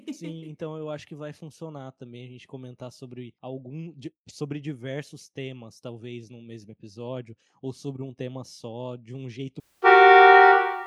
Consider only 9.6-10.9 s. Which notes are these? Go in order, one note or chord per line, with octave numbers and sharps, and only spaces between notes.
F#4 G4 A#4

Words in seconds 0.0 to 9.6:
Sim, então eu acho que vai funcionar também a gente comentar sobre algum sobre diversos temas, talvez num mesmo episódio, ou sobre um tema só, de um jeito